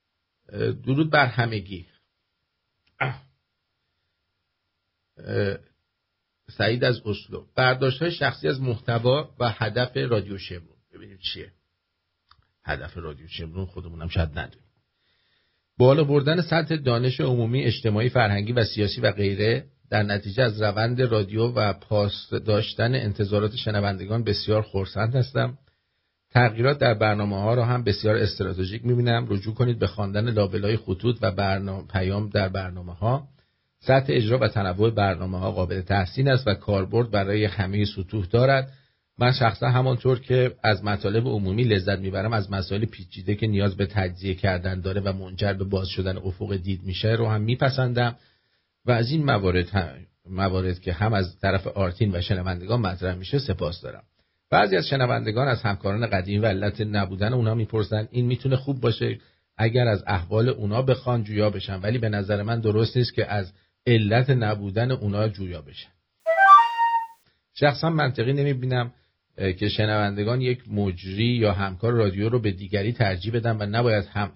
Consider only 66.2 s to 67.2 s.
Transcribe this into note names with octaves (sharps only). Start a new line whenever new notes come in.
E5
G5
D6
A#5